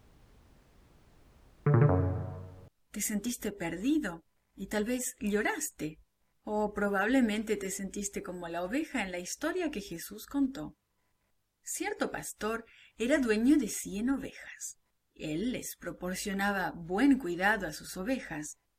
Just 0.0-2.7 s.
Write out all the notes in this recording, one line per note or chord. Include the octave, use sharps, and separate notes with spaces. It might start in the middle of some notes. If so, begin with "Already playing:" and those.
D3
A#2
D3
F#2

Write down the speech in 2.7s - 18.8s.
Te sentiste perdido y tal vez lloraste. O probablemente te sentiste como la oveja en la historia que Jesús contó. Cierto pastor era dueño de cien ovejas. Él les proporcionaba buen cuidado a sus ovejas.